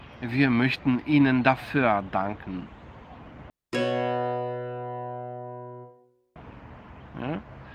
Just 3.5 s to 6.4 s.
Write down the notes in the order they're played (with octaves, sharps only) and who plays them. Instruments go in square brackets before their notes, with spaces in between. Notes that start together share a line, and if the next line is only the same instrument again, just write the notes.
[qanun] B2 C#5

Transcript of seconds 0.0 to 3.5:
Wir möchten Ihnen dafür danken.